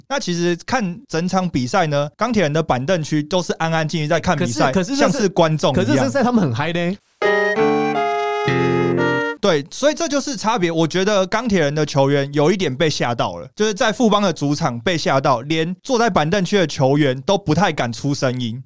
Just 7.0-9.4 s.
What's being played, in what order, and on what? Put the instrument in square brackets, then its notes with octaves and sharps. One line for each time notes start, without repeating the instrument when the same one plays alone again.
[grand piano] G3 G#4 [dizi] D#5
[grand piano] D3 A3 [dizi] G5
[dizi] G#4 [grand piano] F5
[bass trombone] F2 [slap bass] C3
[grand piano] D4 [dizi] A#4